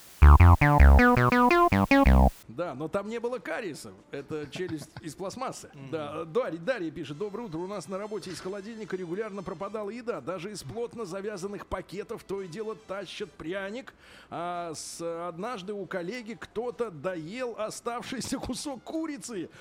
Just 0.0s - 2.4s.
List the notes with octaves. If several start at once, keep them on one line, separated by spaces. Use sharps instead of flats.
D2
F2
D3
C#2
B3
B2
B3
F4
G2
C#4
C2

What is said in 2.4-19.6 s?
Да, но там не было кариеса. Это челюсть из пластмассы. Да, Дарья, Дарья пишет. Доброе утро. У нас на работе из холодильника регулярно пропадала еда. Даже из плотно завязанных пакетов то и дело тащат пряник. А с, однажды у коллеги кто-то доел оставшийся кусок курицы.